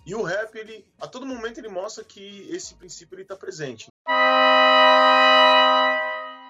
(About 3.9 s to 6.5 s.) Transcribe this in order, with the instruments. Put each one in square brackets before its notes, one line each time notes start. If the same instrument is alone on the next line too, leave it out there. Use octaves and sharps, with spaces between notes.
[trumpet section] C4 D#5 B5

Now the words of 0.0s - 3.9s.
E o rap, ele, a todo momento, ele mostra que esse princípio ele tá presente